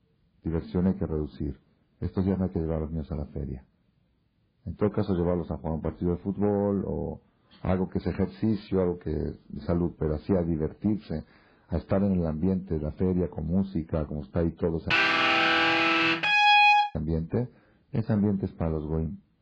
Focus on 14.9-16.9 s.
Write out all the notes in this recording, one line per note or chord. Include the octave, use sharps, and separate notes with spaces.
E3 G4
G#5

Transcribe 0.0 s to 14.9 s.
diversión hay que reducir. Estos días no hay que llevar a los niños a la feria. En todo caso, llevarlos a jugar un partido de fútbol o algo que es ejercicio, algo que es salud, pero así a divertirse, a estar en el ambiente de la feria con música, como está ahí todo ese